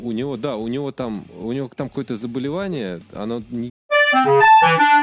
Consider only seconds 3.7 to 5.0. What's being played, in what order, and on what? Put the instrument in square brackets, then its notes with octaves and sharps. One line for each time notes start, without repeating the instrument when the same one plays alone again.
[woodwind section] D5
C4
C#3
A5
E3
D4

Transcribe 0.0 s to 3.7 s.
У него, да, у него там, у него там какое-то заболевание, оно не,